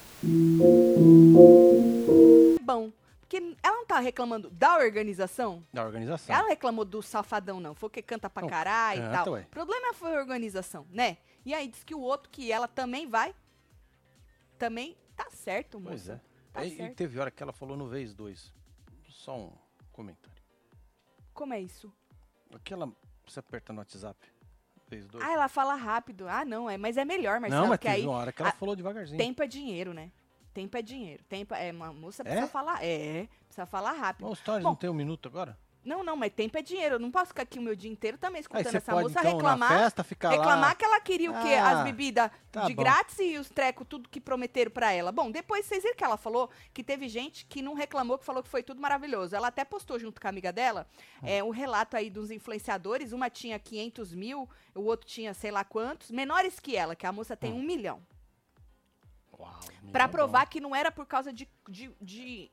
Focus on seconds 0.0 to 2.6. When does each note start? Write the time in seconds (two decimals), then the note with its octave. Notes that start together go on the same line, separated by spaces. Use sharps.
0.23 E3
0.60 A#3 F4 C5
0.96 E3
1.34 A#3 F4 C5
1.71 A#3
2.07 E4 A#4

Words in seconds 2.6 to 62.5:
bom. Porque ela não tá reclamando da organização? Da organização. Ela reclamou do safadão, não. Foi que canta pra caralho e tal. ué. O problema foi a organização, né? E aí diz que o outro, que ela também vai, também tá certo, moça. Pois é. Tá e, certo. teve hora que ela falou no vez dois. Só um comentário. Como é isso? Aquela. Você aperta no WhatsApp. Vez dois. Ah, ela fala rápido. Ah, não, é, mas é melhor, Marcelo, não, mas que teve aí uma hora que ela a- falou devagarzinho. tempo é dinheiro, né? Tempo é dinheiro. Tempo é, uma moça É? precisa falar. É, precisa falar rápido. Bom, Stories Bom, não tem um minuto agora? Não, não, mas tempo é dinheiro. Eu não posso ficar aqui o meu dia inteiro também escutando essa pode, moça então, reclamar. festa, reclamar lá... que ela queria o quê? Ah, As bebidas tá de bom. grátis e os trecos, tudo que prometeram pra ela. Bom, depois vocês viram que ela falou que teve gente que não reclamou, que falou que foi tudo maravilhoso. Ela até postou junto com a amiga dela Hum. é, um relato aí dos influenciadores. Uma tinha 500 mil, o outro tinha sei lá quantos. Menores que ela, que a moça tem Hum. um milhão. Milhão provar que não era por causa de, de, de,